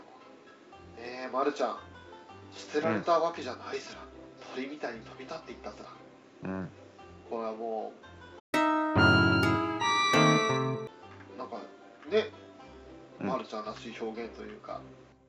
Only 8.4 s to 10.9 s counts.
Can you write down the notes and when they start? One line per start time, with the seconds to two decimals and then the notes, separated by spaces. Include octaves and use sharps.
8.54 D#4 E5
8.96 F#2 A2 C#3 E4 F6
9.43 E4 G#4
9.81 A#5 D6 B6
10.13 D#3 A3 A#3 C4
10.49 C3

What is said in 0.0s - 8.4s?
もねえマルちゃん捨てられたわけじゃないずら、鳥みたいに飛び立っていったずら。うん。これはも